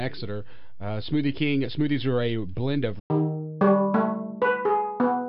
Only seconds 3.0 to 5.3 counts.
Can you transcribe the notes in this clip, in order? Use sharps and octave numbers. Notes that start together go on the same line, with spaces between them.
D#3
G3
A3
B4
G#4
B3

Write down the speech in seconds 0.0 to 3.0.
Exeter. Uh, Smoothie King smoothies are a blend of